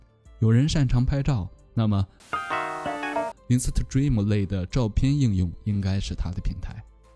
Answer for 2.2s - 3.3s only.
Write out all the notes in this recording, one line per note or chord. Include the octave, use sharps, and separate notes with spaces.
F5 G5 D#6
D#3 F#4 E5 C6
D4 A4 D5 F5
F#4 G#5
A#3 E5 A#5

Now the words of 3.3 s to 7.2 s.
Instagram 类的照片应用应该是他的平台；